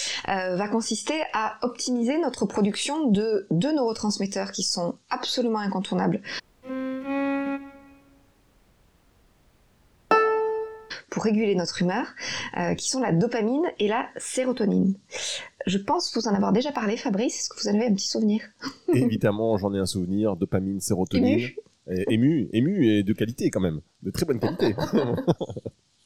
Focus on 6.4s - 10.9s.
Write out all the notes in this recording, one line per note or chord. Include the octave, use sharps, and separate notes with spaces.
C4
C#4
A4